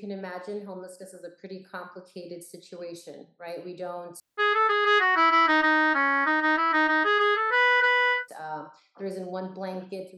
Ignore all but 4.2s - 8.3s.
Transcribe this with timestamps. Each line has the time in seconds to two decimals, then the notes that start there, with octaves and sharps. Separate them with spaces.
4.39 G#4
4.54 A4
4.69 G#4
4.86 G#4
5.00 F#4
5.17 E4
5.31 E4
5.48 D#4
5.63 D#4
5.95 C#4
6.26 D#4
6.42 D#4
6.57 E4
6.73 D#4
6.88 D#4
7.05 G#4
7.20 G#4
7.36 A4
7.52 B4
7.82 B4